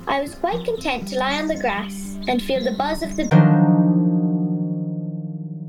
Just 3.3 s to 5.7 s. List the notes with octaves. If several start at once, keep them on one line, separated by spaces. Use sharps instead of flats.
D#3 F3 F#3 D4 D#4 C5